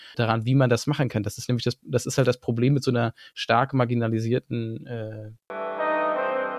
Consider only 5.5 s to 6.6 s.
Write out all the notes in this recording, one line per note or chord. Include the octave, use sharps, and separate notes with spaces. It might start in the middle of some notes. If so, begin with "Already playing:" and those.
Already playing: G2 E3 A3
D#4 D#5
C4 C5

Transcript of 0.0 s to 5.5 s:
daran, wie man das machen kann. Das ist nämlich das, das ist halt das Problem mit so einer stark marginalisierten äh,